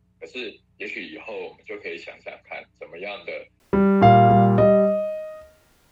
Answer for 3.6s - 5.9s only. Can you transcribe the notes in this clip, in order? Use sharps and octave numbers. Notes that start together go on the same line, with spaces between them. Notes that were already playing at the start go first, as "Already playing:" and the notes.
G3
A#2 F5
G3
G3 D#5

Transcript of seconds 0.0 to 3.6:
可是也许以后我们就可以想想看，怎么样的